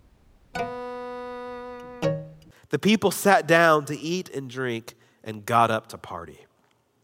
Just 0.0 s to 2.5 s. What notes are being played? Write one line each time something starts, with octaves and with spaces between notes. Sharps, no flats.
A#3 B3 F#5
D#3 A#4 C#5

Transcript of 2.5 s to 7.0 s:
The people sat down to eat and drink and got up to party.